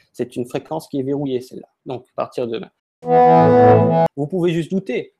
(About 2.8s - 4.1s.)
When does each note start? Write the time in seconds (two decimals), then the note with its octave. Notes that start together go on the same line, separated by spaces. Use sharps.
3.05 E3 B3
3.21 E3
3.36 A2
3.52 A2
3.68 E3
3.84 E3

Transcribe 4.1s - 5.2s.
Vous pouvez juste douter.